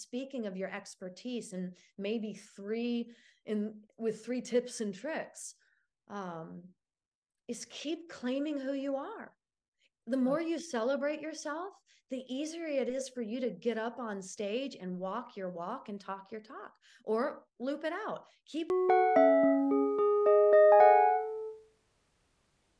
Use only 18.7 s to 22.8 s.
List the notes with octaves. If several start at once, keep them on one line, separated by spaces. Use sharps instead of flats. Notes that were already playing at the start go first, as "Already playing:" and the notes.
Already playing: F#4
A4 F#5
C#4 E5
C#4
G#4
G#4
G#4 D#5
G#4 D#5
G#5
A4 F#5